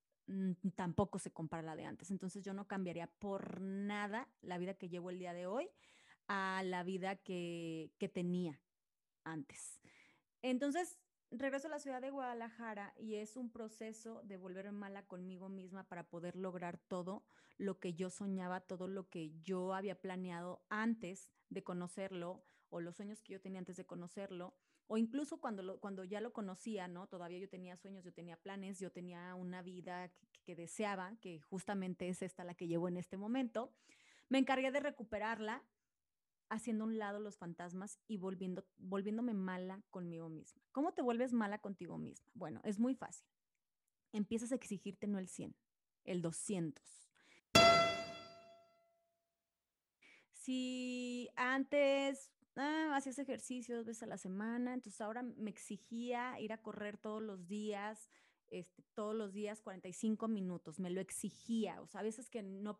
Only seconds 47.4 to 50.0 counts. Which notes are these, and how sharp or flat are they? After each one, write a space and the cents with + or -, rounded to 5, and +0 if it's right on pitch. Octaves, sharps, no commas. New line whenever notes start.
E5 +40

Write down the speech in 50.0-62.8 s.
Si antes ah, hacías ejercicio dos veces a la semana, entonces ahora me exigía ir a correr todos los días, este, todos los días 45 minutos, me lo exigía, o sea, a veces que no